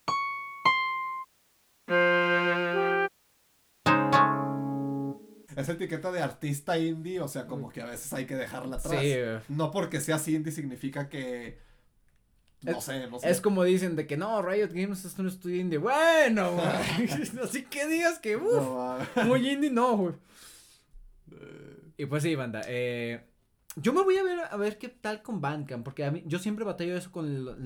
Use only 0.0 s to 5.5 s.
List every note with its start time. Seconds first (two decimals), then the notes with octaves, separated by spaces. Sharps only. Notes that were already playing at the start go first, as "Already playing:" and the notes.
0.08 C#6
0.65 C6
1.89 F3 C5
2.73 G4
3.86 C#3 G#3 D#4 C5
4.12 G#3 A3 C#4